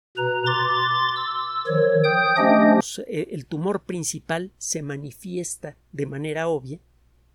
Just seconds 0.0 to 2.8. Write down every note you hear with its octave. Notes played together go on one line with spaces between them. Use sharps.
B2 B4 A#5
C6 D6 A6
E6
D#3 F3 C#5
G5 D#6 G6
F3 A3 C#4 D4 G4 D#5